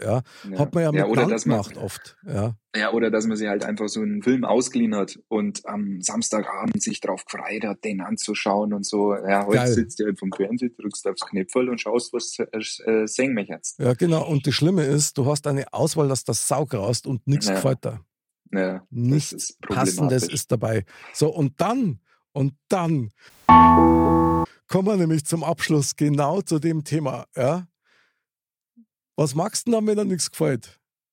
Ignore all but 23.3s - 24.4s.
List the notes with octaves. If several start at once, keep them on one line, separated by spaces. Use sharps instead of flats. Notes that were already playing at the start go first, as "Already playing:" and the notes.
E2 A5 C#6
E3
E3